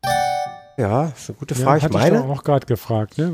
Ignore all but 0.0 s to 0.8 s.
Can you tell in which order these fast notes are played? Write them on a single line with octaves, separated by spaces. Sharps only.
G5 D5 F#5